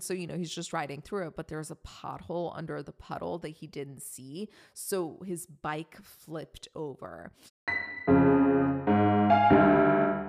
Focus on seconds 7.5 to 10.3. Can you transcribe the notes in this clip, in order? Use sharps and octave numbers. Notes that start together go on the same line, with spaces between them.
B6
F2 C#3 F3
G#2
F5 G#5
D2 D#3 G3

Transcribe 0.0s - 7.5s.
so, you know, he's just riding through it, but there's a pothole under the puddle that he didn't see. So his bike flipped over.